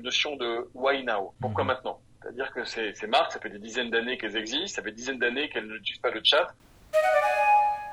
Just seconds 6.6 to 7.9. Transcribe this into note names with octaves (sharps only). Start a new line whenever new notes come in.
D#5
F#5
D5
G#5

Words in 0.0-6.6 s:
notion de why now. Pourquoi mhm. maintenant? C'est-à-dire que ces, ces marques, ça fait des dizaines d'années qu'elles existent, ça fait des dizaines d'années qu'elles n'utilisent pas le chat.